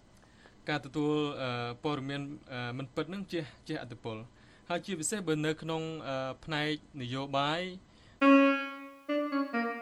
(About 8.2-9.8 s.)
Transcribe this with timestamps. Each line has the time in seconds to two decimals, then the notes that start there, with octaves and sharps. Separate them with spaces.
8.21 C#4
9.09 D4
9.31 C#4
9.53 A#3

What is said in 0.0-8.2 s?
ការទទួលព័ត៌មានមិនពិតនឹងជាជាអត្តពលហើយជាពិសេសបើនៅក្នុងផ្នែកនយោបាយ